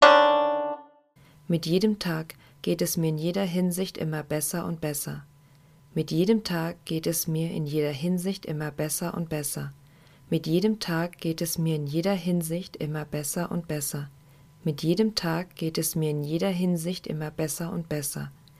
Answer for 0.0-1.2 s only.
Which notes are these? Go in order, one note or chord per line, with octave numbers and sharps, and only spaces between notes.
D3 D#3 C#4 D4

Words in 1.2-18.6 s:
Mit jedem Tag geht es mir in jeder Hinsicht immer besser und besser. Mit jedem Tag geht es mir in jeder Hinsicht immer besser und besser. Mit jedem Tag geht es mir in jeder Hinsicht immer besser und besser. Mit jedem Tag geht es mir in jeder Hinsicht immer besser und besser.